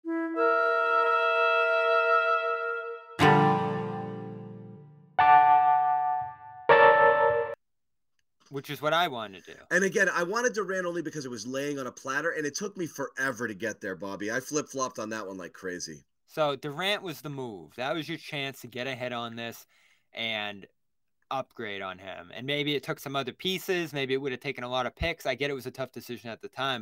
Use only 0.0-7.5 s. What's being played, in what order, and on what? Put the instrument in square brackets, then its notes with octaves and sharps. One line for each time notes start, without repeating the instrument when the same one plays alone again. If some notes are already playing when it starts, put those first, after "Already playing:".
[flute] E4
[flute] A#4 [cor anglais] E5
[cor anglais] E5
[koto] A#2 D3 F3 G3
[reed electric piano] F#5 A5 D6
A#4 C#5 D5 A5 E6 A6